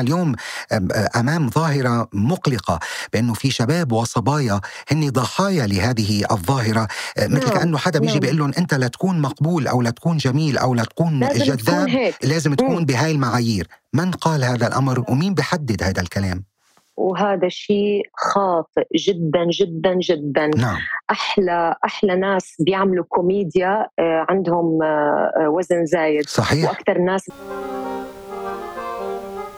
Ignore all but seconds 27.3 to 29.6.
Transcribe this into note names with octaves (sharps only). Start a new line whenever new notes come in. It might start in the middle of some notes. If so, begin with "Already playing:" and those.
Already playing: C#4
G3
C5
C4 G#4
C#5
G3 A#4
G3
A#3 G#4
G4
F4
G#4
A#3 C5
G3
G3
G#4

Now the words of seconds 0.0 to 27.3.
اليوم أمام ظاهرة مقلقة بأنه في شباب وصبايا هن ضحايا لهذه الظاهرة مثل نعم. كأنه حدا بيجي نعم. بيقول لهم أنت لا تكون مقبول أو لا تكون جميل أو لا تكون لازم جذاب تكون هيك. لازم تكون بهاي المعايير من قال هذا الأمر ومين بحدد هذا الكلام وهذا شيء خاطئ جدا جدا جدا. نعم. أحلى أحلى ناس بيعملوا كوميديا آه، عندهم آه، وزن زايد. صحيح. وأكثر ناس